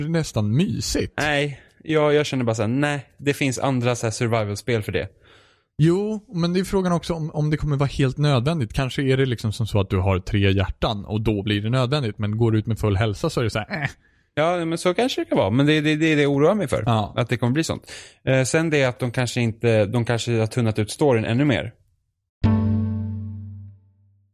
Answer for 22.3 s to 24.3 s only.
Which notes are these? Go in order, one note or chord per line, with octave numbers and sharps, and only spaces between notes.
G2 A3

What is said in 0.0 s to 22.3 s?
det nästan mysigt. Nej, jag, jag känner bara såhär, nej. Det finns andra så survival-spel för det. Jo, men det är frågan också om, om det kommer vara helt nödvändigt. Kanske är det liksom som så att du har tre hjärtan och då blir det nödvändigt. Men går du ut med full hälsa så är det så här, eh. Ja, men så kanske det kan vara. Men det är det, det, det jag oroar mig för. Ja. Att det kommer bli sånt. Eh, sen det att de kanske inte, de kanske har tunnat ut storyn ännu mer.